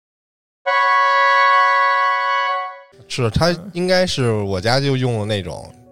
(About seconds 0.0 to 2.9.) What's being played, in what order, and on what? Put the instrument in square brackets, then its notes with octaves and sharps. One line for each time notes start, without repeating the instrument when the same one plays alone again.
[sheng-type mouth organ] C#5 F#5 B5 C#6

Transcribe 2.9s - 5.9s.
是他应该是我家就用了那种，